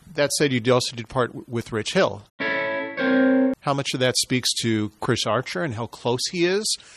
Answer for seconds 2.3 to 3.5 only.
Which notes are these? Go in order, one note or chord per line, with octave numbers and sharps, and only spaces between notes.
C#4 E4 A4 C#5
C4 A#4 C5 C#5